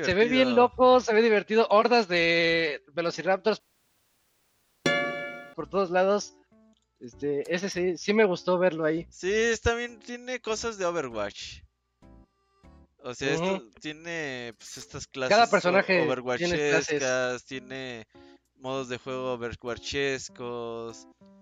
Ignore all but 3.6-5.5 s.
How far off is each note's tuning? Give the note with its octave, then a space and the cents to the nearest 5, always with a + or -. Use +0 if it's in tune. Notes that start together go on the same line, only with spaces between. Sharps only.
D5 -40 F5 +10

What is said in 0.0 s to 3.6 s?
Se ve bien loco, se ve divertido, hordas de Velociraptors